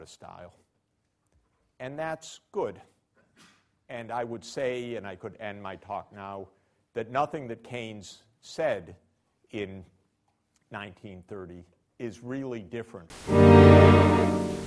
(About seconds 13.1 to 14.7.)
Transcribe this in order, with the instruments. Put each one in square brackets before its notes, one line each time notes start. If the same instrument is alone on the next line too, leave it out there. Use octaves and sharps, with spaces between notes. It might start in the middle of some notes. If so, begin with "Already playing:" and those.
[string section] F#2 D3 G3 A#3 D#4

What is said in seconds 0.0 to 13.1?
of style. And that's good. And I would say, and I could end my talk now, that nothing that Keynes said in 1930 is really different